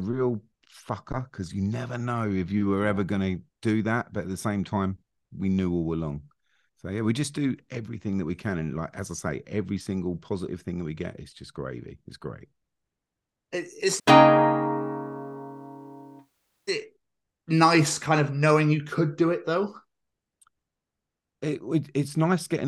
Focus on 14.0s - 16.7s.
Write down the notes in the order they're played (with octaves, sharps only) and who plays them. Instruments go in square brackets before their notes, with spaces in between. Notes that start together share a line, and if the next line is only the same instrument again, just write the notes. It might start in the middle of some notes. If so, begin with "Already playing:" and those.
[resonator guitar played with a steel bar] C#3 A#3 D#4 G#4 D#5 G5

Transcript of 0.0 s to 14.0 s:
real fucker because you never know if you were ever going to do that. But at the same time, we knew all along. So yeah, we just do everything that we can, and like as I say, every single positive thing that we get is just gravy. It's great. is